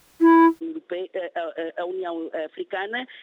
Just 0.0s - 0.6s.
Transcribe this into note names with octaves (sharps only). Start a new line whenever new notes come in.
E4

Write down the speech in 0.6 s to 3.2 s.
Europeia, a, a, a União Africana